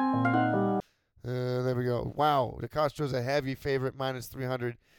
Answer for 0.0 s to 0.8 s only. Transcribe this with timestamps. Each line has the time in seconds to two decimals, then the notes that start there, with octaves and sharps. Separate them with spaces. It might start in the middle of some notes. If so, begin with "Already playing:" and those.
Already playing: C4 G#5
0.13 A#2
0.25 F5
0.33 D#4 F#5
0.53 G3